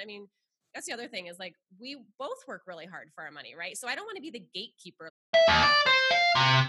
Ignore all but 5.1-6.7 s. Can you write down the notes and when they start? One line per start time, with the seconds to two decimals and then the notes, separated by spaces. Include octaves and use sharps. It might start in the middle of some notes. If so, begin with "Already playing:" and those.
5.34 E5
5.48 D#2
5.63 D5
5.86 C5
6.11 F5
6.35 C3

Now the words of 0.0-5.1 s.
I mean, that's the other thing is like we both work really hard for our money, right? So I don't want to be the gatekeeper.